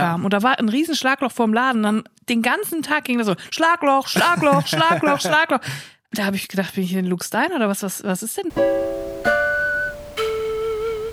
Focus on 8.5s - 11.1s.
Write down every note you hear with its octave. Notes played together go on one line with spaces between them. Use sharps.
E4 G4 C#5
D5 F5 F#6
A4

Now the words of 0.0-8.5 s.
kam. Und da war ein riesen Schlagloch vorm Laden. Dann den ganzen Tag ging das so, Schlagloch, Schlagloch, Schlagloch, Schlagloch. Da habe ich gedacht, bin ich in Luke Steiner oder was, was, was ist denn